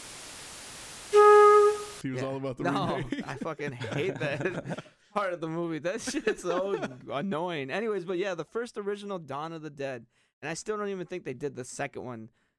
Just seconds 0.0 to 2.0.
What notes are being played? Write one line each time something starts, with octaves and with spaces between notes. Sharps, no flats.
G#4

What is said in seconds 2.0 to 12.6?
He was Yeah. all about the no, remake. I fucking hate that part of the movie. That shit's so annoying. Anyways, but yeah, the first original Dawn of the Dead, and I still don't even think they did the second one